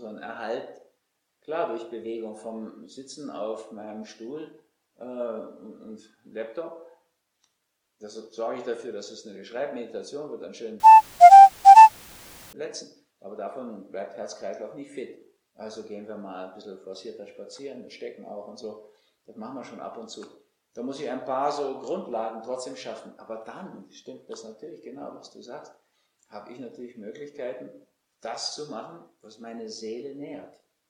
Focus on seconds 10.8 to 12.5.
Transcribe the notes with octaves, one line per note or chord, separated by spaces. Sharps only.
A5
F5
G5
G5
A5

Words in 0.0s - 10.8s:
sondern Erhalt, klar, durch Bewegung vom Sitzen auf meinem Stuhl äh, und Laptop Deshalb sorge ich dafür, dass es eine Schreibmeditation wird an schönen